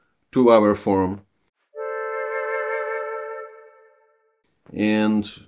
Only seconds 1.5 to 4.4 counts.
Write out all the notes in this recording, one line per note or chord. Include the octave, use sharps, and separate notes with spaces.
A4 C5 D5